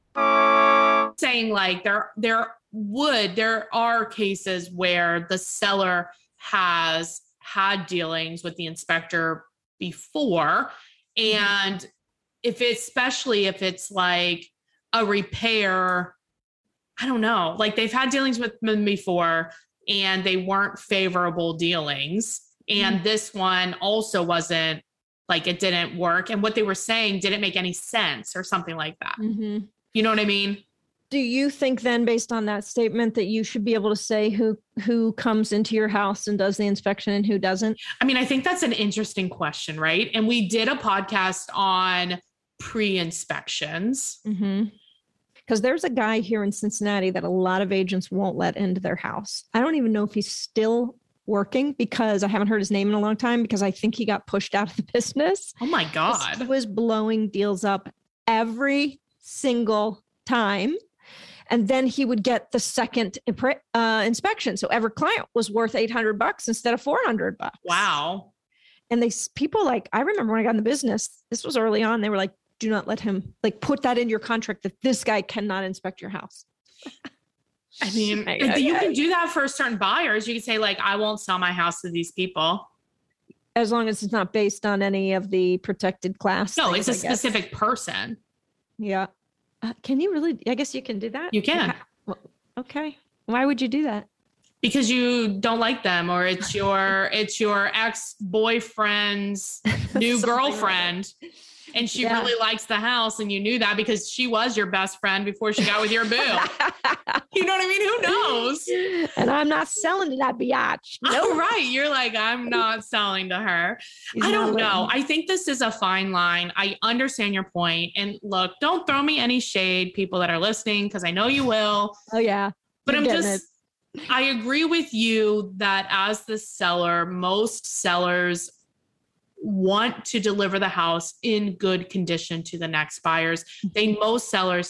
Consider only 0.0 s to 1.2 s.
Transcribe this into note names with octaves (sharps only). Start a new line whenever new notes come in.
A3 C#4 E4 C#5 D6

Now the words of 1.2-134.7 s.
saying like there there would there are cases where the seller has had dealings with the inspector before. And if it's, especially if it's like a repair, I don't know, like they've had dealings with them before and they weren't favorable dealings. And mm-hmm. this one also wasn't like it didn't work. And what they were saying didn't make any sense or something like that. Mm-hmm. You know what I mean? Do you think then based on that statement that you should be able to say who who comes into your house and does the inspection and who doesn't? I mean i think that's an interesting question right? And we did a podcast on pre-inspections. Because mm-hmm. there's a guy here in cincinnati that a lot of agents won't let into their house. I don't even know if he's still working because i haven't heard his name in a long time because i think he got pushed out of the business. Oh my god. he was blowing deals up every single time and then he would get the second uh, inspection. So every client was worth 800 bucks instead of 400 bucks. Wow. And they people like I remember when I got in the business, this was early on, they were like do not let him like put that in your contract that this guy cannot inspect your house. I mean, you can do that for certain buyers. You can say like I won't sell my house to these people as long as it's not based on any of the protected class. No, things, it's a specific person. Yeah. Uh, can you really? I guess you can do that. You can. Okay. Why would you do that? Because you don't like them, or it's your it's your ex boyfriend's new girlfriend. Like and she yeah. really likes the house and you knew that because she was your best friend before she got with your boo. You know what i mean? Who knows? And i'm not selling to that biatch. No oh, nope. right. You're like i'm not selling to her. I don't know. i think this is a fine line. I understand your point. And look don't throw me any shade people that are listening because i know you will. Oh yeah. But You're i'm just it. I agree with you that as the seller, most sellers want to deliver the house in good condition to the next buyers. They mm-hmm. most sellers